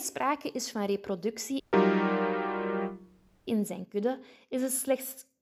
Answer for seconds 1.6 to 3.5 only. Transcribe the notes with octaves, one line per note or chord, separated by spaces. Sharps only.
F#3 G3 D#4 F4 G4 A#4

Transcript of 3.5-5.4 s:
in zijn kudde, is het slechts